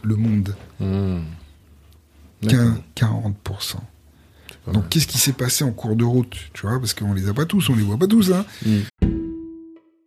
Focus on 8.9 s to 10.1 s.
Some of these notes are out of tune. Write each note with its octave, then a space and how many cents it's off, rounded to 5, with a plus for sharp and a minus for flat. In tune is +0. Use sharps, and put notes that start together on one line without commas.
E4 -15